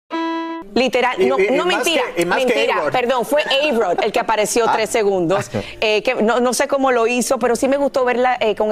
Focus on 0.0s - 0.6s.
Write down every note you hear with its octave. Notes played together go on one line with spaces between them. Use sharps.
E4